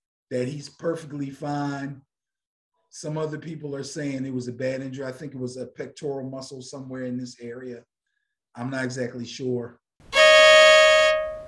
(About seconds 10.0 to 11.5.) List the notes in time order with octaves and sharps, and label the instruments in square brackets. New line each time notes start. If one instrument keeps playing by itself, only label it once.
[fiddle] C#5 D#5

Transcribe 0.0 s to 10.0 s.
that he's perfectly fine. Some other people are saying it was a bad injury. I think it was a pectoral muscle somewhere in this area. I'm not exactly sure.